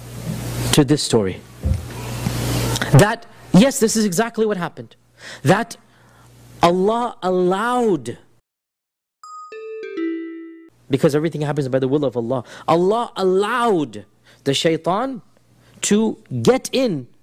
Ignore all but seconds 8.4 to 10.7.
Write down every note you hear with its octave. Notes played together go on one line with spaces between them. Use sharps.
D#6
A4
G4
E4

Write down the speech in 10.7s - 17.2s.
because everything happens by the will of Allah. Allah allowed the shaitan to get in